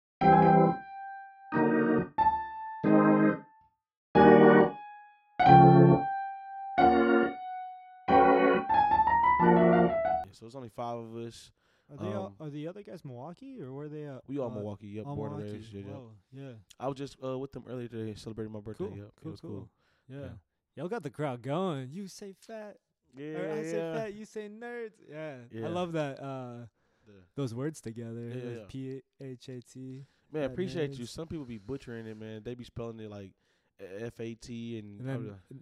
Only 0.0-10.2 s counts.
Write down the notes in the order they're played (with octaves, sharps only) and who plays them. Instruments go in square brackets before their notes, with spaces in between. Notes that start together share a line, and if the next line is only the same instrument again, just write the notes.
[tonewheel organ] E3 G3 C4 [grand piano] G5
[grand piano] G#5
G5
[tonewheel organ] D3 F#3 A#3 D#4
[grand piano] A5
[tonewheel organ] D#3 G#3 C4 D#4
[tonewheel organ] D#3 G3 A#3 D4 F#4 [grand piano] G#5
[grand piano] F#5
[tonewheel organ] C#3 F3 A3 [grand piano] G5
[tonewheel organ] A#3 C#4 F4 [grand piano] F#5
[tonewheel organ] F#3 A3 C#4 F#4 B4 [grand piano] G5
[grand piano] A5
G#5
A5
A#5
B5
[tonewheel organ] F3 A#3 D4 F#4 [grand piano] A5
[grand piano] E5
F5
E5
F#5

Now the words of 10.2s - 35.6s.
Yeah, so it's only five of us. Are they all, Um, are the other guys Milwaukee or were they? Uh, We all uh, Milwaukee, yep, all born and Milwaukee. raised. Yeah, yeah. Whoa, yeah. I was just uh, with them earlier today celebrating my birthday. Cool, Yep, cool, it was cool. cool. Yeah. Yeah. Y'all got the crowd going. You say fat, Yeah, or I say fat. You say nerds. Yeah, Yeah. I love that. Uh, The- those words together. Yeah, yeah, yeah. P H A T. Man, Yeah, appreciate you. Some people be butchering it, man. They be spelling it like F A T and, And then